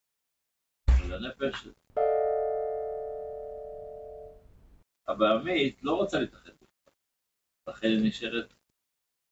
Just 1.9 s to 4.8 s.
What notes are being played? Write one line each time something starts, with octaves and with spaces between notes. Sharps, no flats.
A4 D5 D#5 F5 F#5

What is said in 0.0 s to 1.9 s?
אבל הנפש